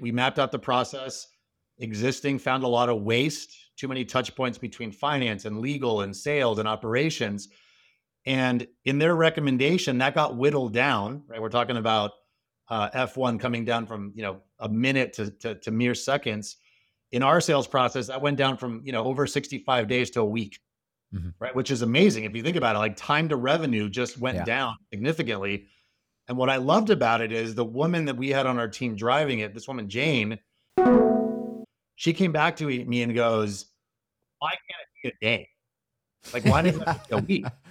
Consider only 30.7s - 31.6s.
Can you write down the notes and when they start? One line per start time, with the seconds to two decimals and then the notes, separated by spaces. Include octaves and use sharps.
30.78 F#4
30.86 B3
30.93 A3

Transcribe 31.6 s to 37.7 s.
she came back to me and goes, why can't it be a day? Like, why did it take a week?